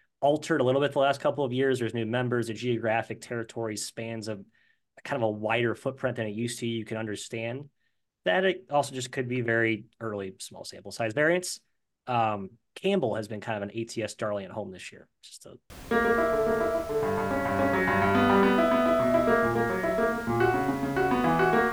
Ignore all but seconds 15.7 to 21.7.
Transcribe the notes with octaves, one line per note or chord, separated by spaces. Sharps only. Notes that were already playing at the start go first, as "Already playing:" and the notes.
A#3
A#3
E4
D3
A#3
E4
E4
D3
G2
G2
C#4
G2
C#4
F#3
G2
G2
B3
G3
B3
E4
B3
E4
B2
E4
A#3
A#2
A#3
F#3
E4
A#3
A#3
A#2
F#4
C#3
C#3
C#3
F#4
B3
E3
F#4
A#3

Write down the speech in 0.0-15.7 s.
altered a little bit the last couple of years. There's new members, the geographic territory spans of kind of a wider footprint than it used to. You can understand that it also just could be very early small sample size variance. Um, Campbell has been kind of an ATS darling at home this year, just to